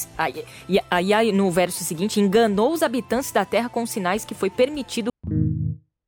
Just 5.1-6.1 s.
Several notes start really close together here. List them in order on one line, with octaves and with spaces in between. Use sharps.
E2 G#2 D#3 B2